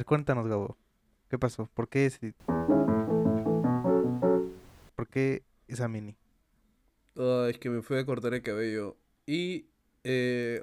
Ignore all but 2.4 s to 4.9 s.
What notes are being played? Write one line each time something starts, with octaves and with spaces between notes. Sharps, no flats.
E2
D#3 G#3 C#4 E4
A2
E3 A3
A2
E3 A3
B2
F#3 C#4 F#4 A4
B2
F#3 C#4 F#4 A4